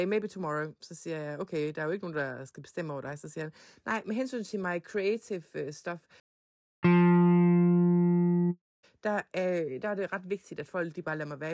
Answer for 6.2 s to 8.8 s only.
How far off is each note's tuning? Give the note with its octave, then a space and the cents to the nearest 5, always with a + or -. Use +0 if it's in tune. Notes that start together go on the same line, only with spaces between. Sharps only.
F3 +5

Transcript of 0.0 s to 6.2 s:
maybe tomorrow. Så siger jeg, okay, der er jo ikke nogen, der skal bestemme over dig. Så siger han, nej, med hensyn til my creative uh, stuff,